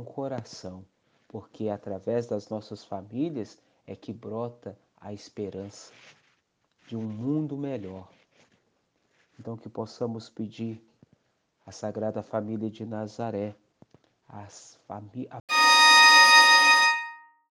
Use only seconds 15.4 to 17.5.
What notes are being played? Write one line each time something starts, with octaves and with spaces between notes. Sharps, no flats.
A#5 D#6